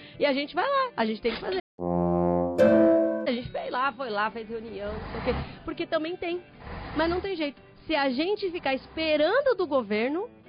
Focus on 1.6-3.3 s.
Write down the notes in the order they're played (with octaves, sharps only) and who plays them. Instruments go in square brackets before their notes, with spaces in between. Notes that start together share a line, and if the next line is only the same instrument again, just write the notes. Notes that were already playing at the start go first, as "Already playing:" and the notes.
[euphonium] F2
[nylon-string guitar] A3 C5 D5 [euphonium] E4